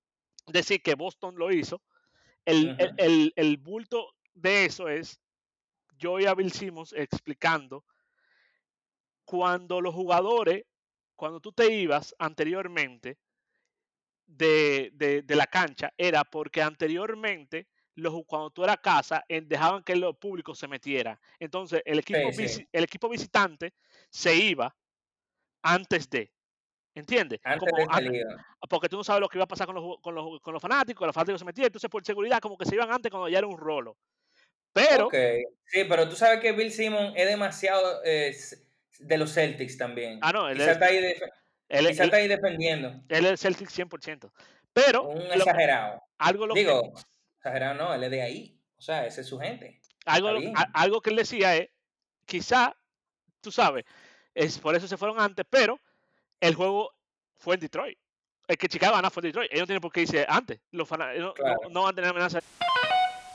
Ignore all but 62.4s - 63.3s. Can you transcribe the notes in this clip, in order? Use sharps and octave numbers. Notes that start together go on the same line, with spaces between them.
F5
C6
B4
D#5
F#5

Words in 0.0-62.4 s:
decir que Boston lo hizo, el, el, el- el bulto de eso es yo y a Bill Simmons explicando cuando los jugadores, cuando tú te ibas anteriormente de, de- de la cancha, era porque anteriormente los, cuando tú eras casa, dejaban que el público se metiera. Entonces, el equipo, Sí, sí. visi- el equipo visitante se iba antes de. ¿Entiendes? Antes Como porque tú no sabes lo que iba a pasar con los, con los, con los fanáticos, los fanáticos se metían, entonces por seguridad como que se iban antes cuando ya era un rolo. Pero. Sí, pero tú sabes que Bill Simmons es demasiado eh, de los Celtics también. ah, no, él Quizá es, está ahí, def- él, quizá él- está ahí defendiendo. él es Celtic 100%. Pero, Un lo- exagerado. algo, lo que, Digo, exagerado no, él es de ahí. O sea, ese es su gente. algo, a- algo que él decía es, quizá, tú sabes, es por eso se fueron antes, pero el juego fue en Detroit. El que Chicago gana fue en Detroit. Ellos no tienen por qué irse antes. Los fana- no, no- Claro. no van a tener amenaza.